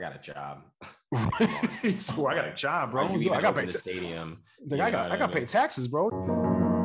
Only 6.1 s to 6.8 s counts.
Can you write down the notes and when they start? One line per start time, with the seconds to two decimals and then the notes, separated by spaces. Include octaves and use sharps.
6.11 F#2
6.27 F3 A#3 D#4
6.44 F#2
6.60 F3 A#3 D#4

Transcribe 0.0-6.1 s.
got a job. so I got a job, bro. I, I got paid the stadium. Like, I got I got paid taxes, bro.